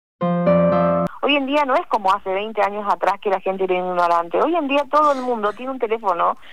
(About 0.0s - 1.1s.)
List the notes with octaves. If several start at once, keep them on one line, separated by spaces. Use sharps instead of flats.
F3 C5
F2 D5
F3 E5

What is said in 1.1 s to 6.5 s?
Hoy en día no es como hace 20 años atrás que la gente era ignorante. Hoy en día todo el mundo tiene un teléfono,